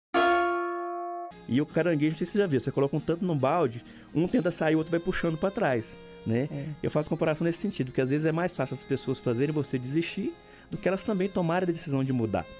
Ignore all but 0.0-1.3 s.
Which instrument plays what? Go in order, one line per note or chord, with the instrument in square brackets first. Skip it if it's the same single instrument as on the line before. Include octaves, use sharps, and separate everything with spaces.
[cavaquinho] F4 C#5 E5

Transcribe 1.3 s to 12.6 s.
E o caranguejo, não sei se você já viu, você coloca um tanto no balde, um tenta sair, o outro vai puxando para trás, né? É. Eu faço comparação nesse sentido, porque às vezes é mais fácil as pessoas fazerem você desistir do que elas também tomarem a decisão de mudar.